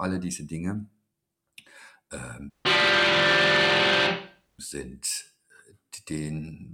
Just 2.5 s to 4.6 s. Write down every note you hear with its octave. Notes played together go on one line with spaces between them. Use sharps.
F3 G3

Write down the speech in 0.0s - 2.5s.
Alle diese Dinge ähm,